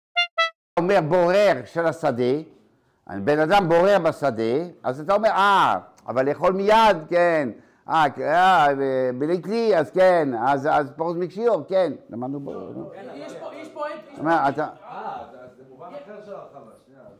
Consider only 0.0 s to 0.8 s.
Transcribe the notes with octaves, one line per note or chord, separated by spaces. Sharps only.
F5
E5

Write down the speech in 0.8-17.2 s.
אומר בורר של השדה, בן אדם בורר בשדה, אז אתה אומר, אה, אבל לאכול מיד, כן, אה, אה, בלי כלי, אז כן, אז, אז פרוס מקשיור, כן, למדנו בורר, נו. יש פה, יש פה יש מה, פה אתה- אה, זה- מובן אחר של הרחבה, שנייה. אז-